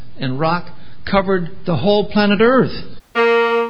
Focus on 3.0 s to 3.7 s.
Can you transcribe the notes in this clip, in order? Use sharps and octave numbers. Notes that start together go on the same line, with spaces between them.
A#3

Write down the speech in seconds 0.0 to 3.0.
and rock covered the whole planet Earth.